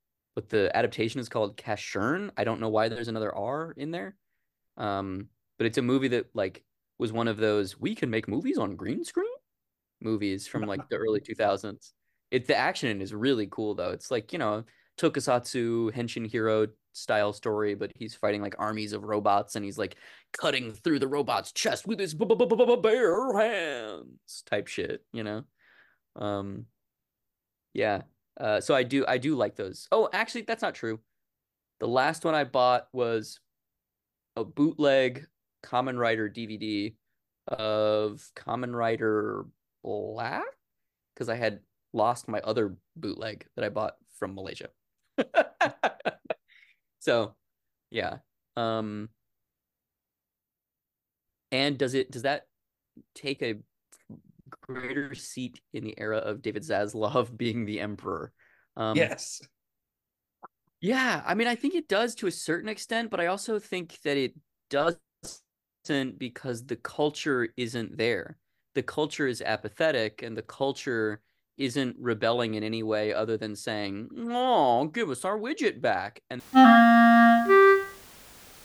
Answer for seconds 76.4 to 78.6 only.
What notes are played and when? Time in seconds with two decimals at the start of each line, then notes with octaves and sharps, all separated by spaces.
76.55 C4
76.65 A#3
77.48 G4